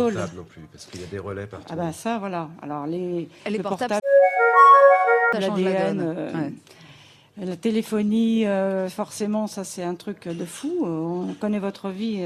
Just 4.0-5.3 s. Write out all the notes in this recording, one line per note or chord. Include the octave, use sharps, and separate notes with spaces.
C#5
F#5
A#4
C#6
C#5
F#5
A#4